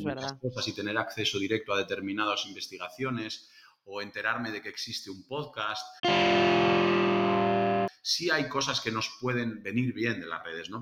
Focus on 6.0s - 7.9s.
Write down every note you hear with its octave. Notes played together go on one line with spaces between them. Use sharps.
G3 F4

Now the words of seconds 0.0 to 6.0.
es muchas cosas y tener acceso directo a determinadas investigaciones o enterarme de que existe un podcast.